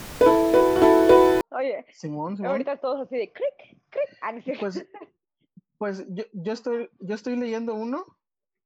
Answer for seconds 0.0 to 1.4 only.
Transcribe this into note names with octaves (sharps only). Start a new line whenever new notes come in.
B4
E4 A4
F#4 B4
F#4
E4 A4
F#4 B4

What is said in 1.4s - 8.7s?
Oye, Simón, Simón. ahorita todos así de clic, clic. Ah. Pues, pues yo, yo estoy, yo estoy leyendo uno